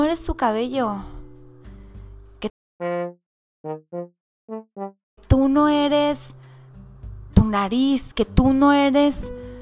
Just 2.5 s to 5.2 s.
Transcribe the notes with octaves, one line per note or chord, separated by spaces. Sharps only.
F3
D#3
F3
A3
G3